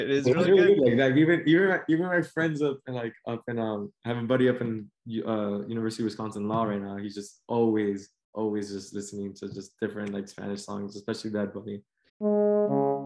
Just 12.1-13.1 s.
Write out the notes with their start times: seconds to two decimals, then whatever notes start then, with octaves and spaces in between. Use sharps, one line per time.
12.22 G#3
12.68 C#3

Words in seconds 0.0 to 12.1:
It is really really good. good. Like, like even even my, even my friends up and like up in um I have a buddy up in uh University of Wisconsin Law right now. He's just always always just listening to just different like Spanish songs, especially Bad Bunny.